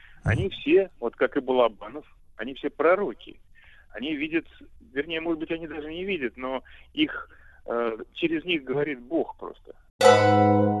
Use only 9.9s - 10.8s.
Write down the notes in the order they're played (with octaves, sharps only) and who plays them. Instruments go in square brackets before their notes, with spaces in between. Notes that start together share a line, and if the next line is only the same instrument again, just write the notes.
[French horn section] G#2 [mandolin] B4 F#5 B5 [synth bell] C5 E6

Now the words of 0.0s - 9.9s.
Они все, вот как и Балабанов, они все пророки. Они видят, вернее, может быть, они даже не видят, но их э, через них говорит Бог просто.